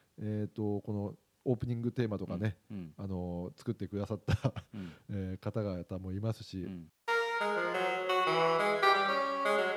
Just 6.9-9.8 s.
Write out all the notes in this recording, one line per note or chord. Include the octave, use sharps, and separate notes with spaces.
A#4
G#3
F3
F#3
F#4
E3
G#3
G4
G3
C#4
G#3
F#3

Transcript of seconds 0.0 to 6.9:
えー、とこのオープニングテーマとかね、うんあのー作ってくださった、うん。えー方々もいますし、うん。